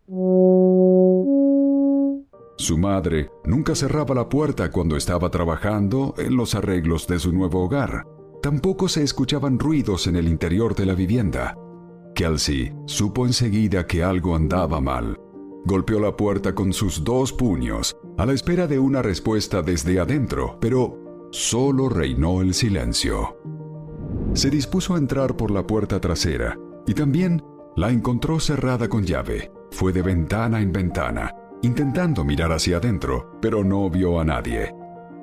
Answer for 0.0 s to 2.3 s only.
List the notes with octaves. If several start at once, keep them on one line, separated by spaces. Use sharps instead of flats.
F#3
C#4